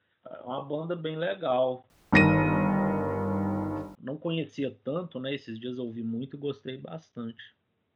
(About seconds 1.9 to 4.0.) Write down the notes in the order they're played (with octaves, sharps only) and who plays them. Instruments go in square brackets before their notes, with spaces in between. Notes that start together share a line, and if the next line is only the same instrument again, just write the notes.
[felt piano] G1 D#3 A#6 D#7